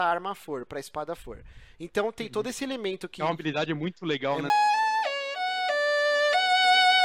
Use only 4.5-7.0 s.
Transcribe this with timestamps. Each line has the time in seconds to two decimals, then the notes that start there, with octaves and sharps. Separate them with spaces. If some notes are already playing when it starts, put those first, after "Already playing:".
Already playing: G#5
4.73 A5
5.06 C#5
5.38 F#5
5.69 D5
6.33 F#5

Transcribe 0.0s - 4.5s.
arma for, pra espada for. Então tem todo esse elemento que É uma habilidade muito legal, é né?